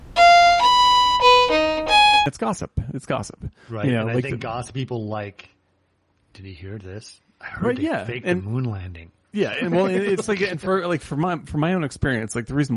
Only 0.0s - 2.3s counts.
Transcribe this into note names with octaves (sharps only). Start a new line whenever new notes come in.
F5
B5
B4
D#4
G#5